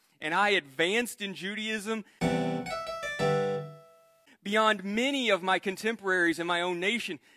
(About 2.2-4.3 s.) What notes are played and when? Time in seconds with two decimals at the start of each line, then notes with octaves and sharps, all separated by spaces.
2.21 E2 C3 E3 G3 F#5
2.66 F#5
2.71 E5
2.87 E5
3.03 D5
3.19 G2 D3 G3 E5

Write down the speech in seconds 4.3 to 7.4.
beyond many of my contemporaries in my own nation,